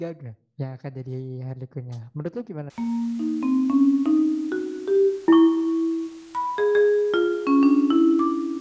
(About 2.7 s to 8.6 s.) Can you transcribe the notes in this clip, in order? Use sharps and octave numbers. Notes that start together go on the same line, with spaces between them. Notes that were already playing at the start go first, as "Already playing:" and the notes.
A#3
D#4
C4
C#4
D#4
F#4
G4
E4 C#6
B5
G#4
G#4
F4
C#4
D4
E4
D6